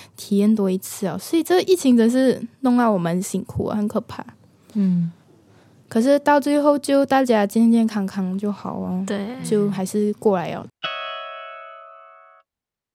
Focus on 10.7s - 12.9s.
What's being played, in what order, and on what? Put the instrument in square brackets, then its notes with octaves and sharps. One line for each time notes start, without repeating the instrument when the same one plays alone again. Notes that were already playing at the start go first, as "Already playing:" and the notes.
[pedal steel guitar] C#5 D#5 E5 F#5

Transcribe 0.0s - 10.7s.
体验多一次啊！所以这疫情真是弄到我们辛苦，很可怕。嗯，可是到最后就大家健健康康就好哦。对，就还是过来哦。